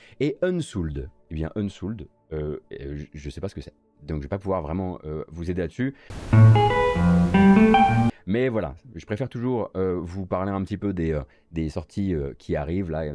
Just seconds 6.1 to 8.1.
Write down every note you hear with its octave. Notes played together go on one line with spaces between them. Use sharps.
A2
G#4
B4
F2
G3
A3
G5
A#2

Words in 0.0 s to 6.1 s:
Et Unsouled, eh bien Unsouled, euh, euh, je, sais pas ce que c'est. Donc je vais pas pouvoir vraiment euh, vous aider là-dessus.